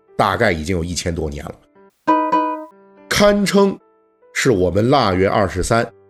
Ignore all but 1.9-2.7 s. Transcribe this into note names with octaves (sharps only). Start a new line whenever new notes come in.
D#4 B4
D#4 B4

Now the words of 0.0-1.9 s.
大概已经有一千多年了，